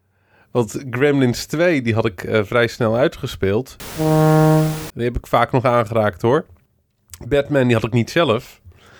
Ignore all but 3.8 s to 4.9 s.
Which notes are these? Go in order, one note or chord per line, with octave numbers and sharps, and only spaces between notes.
D#3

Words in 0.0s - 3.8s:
Want Gremlins 2, die had ik eh, vrij snel uitgespeeld.